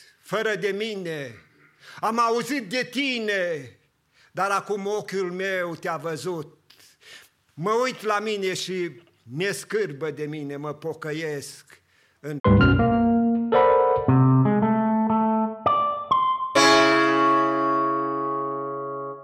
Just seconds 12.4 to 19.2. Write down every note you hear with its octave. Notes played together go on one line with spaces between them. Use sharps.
D2 G#2 G3 B4 C6
B1 F#2 B2 F6
A#3
A4 A#4 C5 D5 F#5 B5
C3
G#3
A3
A3
D5
C6
C#3 C#4 E4